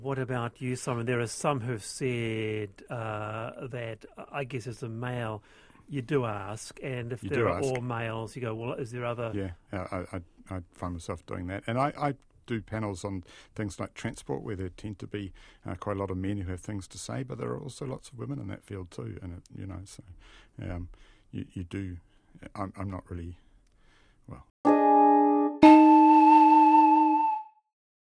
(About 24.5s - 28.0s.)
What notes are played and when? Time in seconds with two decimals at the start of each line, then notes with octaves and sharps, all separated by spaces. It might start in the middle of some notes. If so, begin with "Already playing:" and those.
24.65 D4 G#4 D#5
25.63 D#4 A5